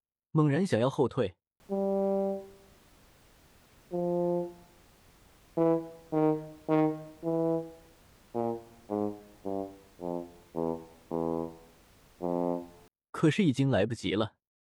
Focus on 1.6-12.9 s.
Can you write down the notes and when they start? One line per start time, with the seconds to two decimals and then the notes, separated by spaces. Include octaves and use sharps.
1.71 G3
3.92 F3
5.57 E3
6.13 D#3
6.69 D#3
7.24 E3
8.34 A#2
8.90 G#2
9.45 G2
10.01 F2
10.55 E2
11.11 E2
12.22 F2